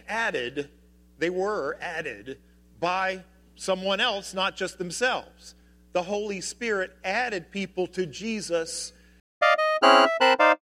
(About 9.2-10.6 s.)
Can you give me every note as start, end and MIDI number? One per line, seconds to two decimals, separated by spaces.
9.42 9.54 74
9.42 9.54 75
9.42 9.54 77
9.58 9.77 75
9.82 10.05 60
9.82 10.05 61
9.82 10.05 64
9.82 10.05 68
9.82 10.05 89
9.82 10.05 90
10.05 10.17 76
10.21 10.34 60
10.21 10.34 70
10.21 10.34 72
10.21 10.34 81
10.21 10.34 83
10.21 10.34 90
10.39 10.52 63
10.39 10.52 72
10.39 10.52 74
10.39 10.52 77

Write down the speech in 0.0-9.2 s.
added, they were added by someone else, not just themselves. The Holy Spirit added people to Jesus